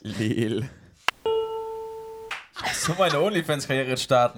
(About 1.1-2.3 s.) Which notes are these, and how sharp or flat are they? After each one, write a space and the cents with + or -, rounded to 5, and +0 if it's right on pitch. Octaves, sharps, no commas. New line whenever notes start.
A4 +20